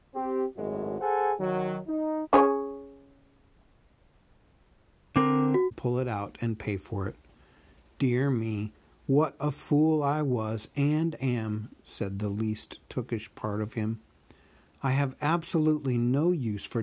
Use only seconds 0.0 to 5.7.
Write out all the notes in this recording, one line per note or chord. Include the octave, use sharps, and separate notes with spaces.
C4 G4
G#1 F#2 A2 G#3 F#4
G#4 A4 C5 F#5 G#5
D#3 F#3
D#4
C#4 G#4 C#5
D3 C4 A#4 D6
F#4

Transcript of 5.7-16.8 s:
pull it out and pay for it. Dear me, what a fool I was and am, said the least tookish part of him. I have absolutely no use for